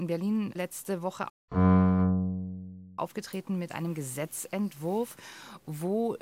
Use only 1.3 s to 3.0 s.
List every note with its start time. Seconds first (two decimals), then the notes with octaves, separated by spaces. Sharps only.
1.53 F#2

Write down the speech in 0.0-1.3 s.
in Berlin letzte Woche